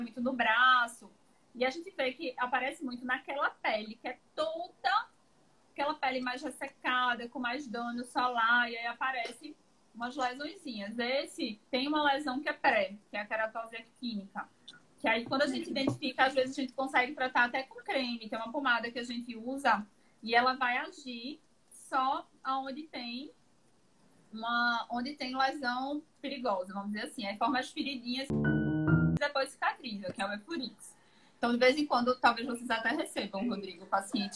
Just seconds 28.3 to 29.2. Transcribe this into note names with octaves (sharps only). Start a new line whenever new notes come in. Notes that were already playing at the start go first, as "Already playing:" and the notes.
Already playing: D2
D#3 F#6
D#3
E2 F6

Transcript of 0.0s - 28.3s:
muito no braço. E a gente vê que aparece muito naquela pele, que é toda aquela pele mais ressecada, com mais dano solar, e aí aparece umas lesõezinhas. Esse tem uma lesão que é pré, que é a queratose actínica. Que aí, quando a gente identifica, às vezes a gente consegue tratar até com creme. Tem uma pomada que a gente usa e ela vai agir só aonde tem uma, onde tem lesão perigosa, vamos dizer assim. Aí forma as feridinhas